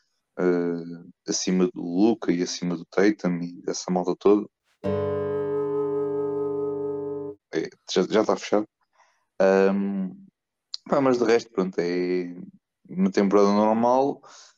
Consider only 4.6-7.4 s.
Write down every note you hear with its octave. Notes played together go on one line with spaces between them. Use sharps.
G2 D3 G#4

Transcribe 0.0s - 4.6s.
uh, acima do Luca e acima do Tatum e dessa malta toda.